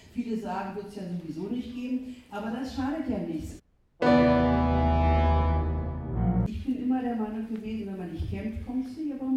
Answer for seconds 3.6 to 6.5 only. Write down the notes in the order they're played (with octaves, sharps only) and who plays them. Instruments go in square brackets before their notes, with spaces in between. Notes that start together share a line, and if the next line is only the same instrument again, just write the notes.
[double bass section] F1 D#2 [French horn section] E3 [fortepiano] B3 D5
[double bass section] A#1 F3 F#3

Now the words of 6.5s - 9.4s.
Ich bin immer der Meinung gewesen, wenn man nicht kämpft, kommt es nicht, aber man